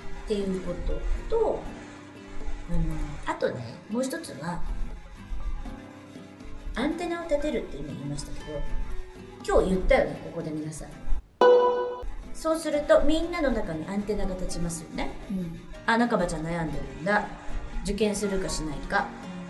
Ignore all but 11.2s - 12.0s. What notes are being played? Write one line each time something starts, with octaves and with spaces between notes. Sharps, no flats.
B4